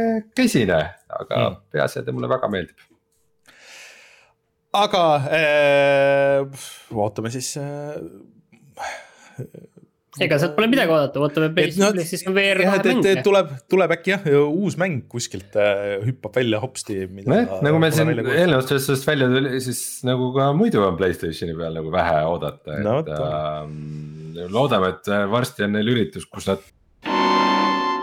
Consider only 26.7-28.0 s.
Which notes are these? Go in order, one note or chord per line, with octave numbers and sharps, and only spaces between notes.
D#3 G3 B3 C#4 F#4 A5 C6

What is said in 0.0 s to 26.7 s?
kesine, aga mm. peaasjad mulle väga meeldib aga äh, ootame siis äh, ega sealt pole midagi oodata, ootame PlayStation no, VR kahe mänge. tuleb, tuleb äkki jah, uus mäng kuskilt äh, hüppab välja hopsti. nojah, nagu meil siin eelnevast sellest välja tuli, siis nagu ka muidu on Playstationi peal nagu vähe oodata, et no, äh, loodame, et varsti on neil üritus, kus nad